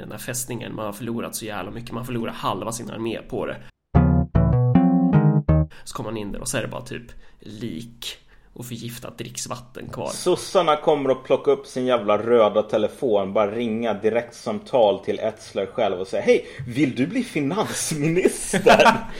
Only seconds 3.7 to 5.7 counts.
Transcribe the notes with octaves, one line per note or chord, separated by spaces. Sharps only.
D#2 C#3 F3 B3
C#2 A2 E3
B2
F3 F#3 C4
D3 D#3 G#3
D#2 D#3